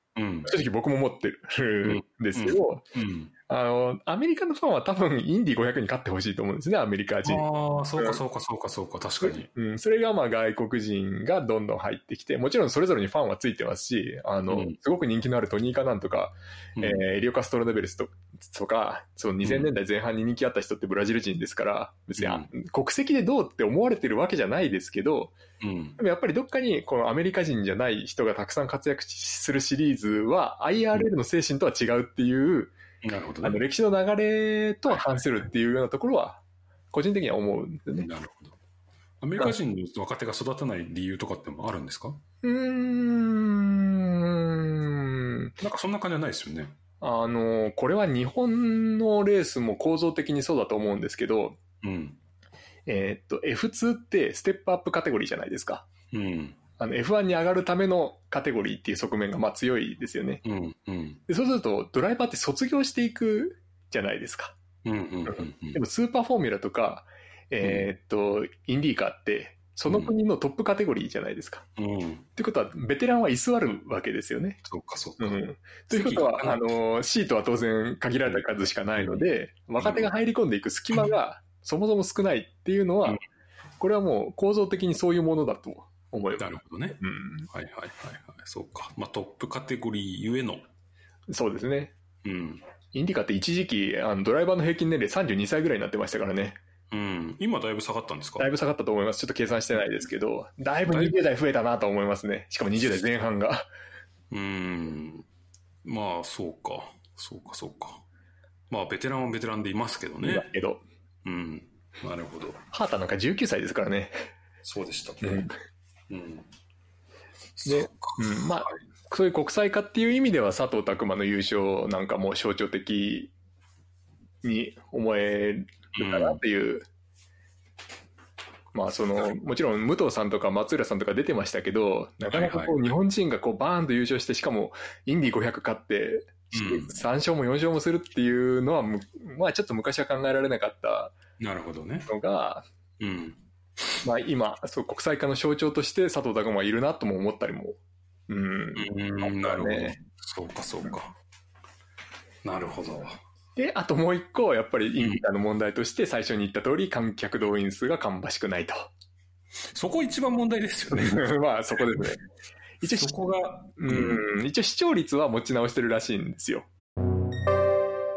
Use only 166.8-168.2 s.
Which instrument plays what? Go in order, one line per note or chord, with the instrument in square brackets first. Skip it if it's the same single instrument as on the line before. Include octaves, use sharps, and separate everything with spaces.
[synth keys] F#2 B2
A#6
[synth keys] G4 C5 [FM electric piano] D5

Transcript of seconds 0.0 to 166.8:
うん。正直僕も持ってるんですけど、うん。あの、アメリカのファンは多分インディ500に勝ってほしいと思うんですね、アメリカ人。ああ、そうかそうかそうかそうか、確かに。うん、それがまあ外国人がどんどん入ってきて、もちろんそれぞれにファンはついてますし、あの、うんすごく人気のあるトニーカなんとか、うんえーエリオカストロネベルスと とか、その2000年代前半に人気あった人ってブラジル人ですから、別に、あ国籍でどうって思われてるわけじゃないですけど、うん。でもやっぱりどっかにこのアメリカ人じゃない人がたくさん活躍するシリーズは IRL の精神とは違うっていう、なるほどね。あの歴史の流れとは反するっていうようなところは、個人的には思うんですよね。なるほど。アメリカ人の若手が育たない理由とかってもあるんですか？うーん。なんかそんな感じはないですよね。あの、これは日本のレースも構造的にそうだと思うんですけど、うん。えーっと、F2 ってステップアップカテゴリーじゃないですか。うん。あの F1 に上がるためのカテゴリーっていう側面がまあ強いですよね。うん。うん。でそうすると、ドライバーって卒業していくじゃないですか。うん。うん。うんでもスーパーフォーミュラとか、えーっと、インディーカーって、その国のトップカテゴリーじゃないですか。うん。ってことは、ベテランは居座るわけですよね。そうか、そうか。うん。ということは、あの、シートは当然限られた数しかないので、若手が入り込んでいく隙間がそもそも少ないっていうのはうん、これはもう構造的にそういうものだと思。なるほどね。うん。はいはいはいはい。そうか。まあトップカテゴリーゆえの。そうですね。うん。インディカって一時期、あの、ドライバーの平均年齢32歳ぐらいになってましたからね。うん。今だいぶ下がったんですか？だいぶ下がったと思います。ちょっと計算してないですけど、だいぶ20代増えたなと思いますね。しかも20代前半が。うん。まあ、そうか。そうか、そうか。まあ、ベテランはベテランでいますけどだね。けど、うん。なるほど。ハータなんか19歳ですからね。そうでしたうんね。うん。でそうん、まあはい、そういう国際化っていう意味では佐藤拓磨の優勝なんかも象徴的に思えるかなっていう。まあその、もちろん武藤さんとか松浦さんとか出てましたけど、なかなかこう日本人がこうバーンと優勝して、しかも インディ500勝って、3勝も4勝もするっていうのは、まあちょっと昔は考えられなかったなるほどね。のが、うん。まあ今、そう、国際化の象徴として佐藤拓磨いるなとも思ったりも。うん。うん、なるほどね。そうか、そうか。なるほど。で、あともう一個、やっぱりインディカの問題として最初に言った通り、観客動員数が芳しくないと。そこ一番問題ですよね。まあそこですね。一応、そこが、うん、一応視聴率は持ち直してるらしいんですよ。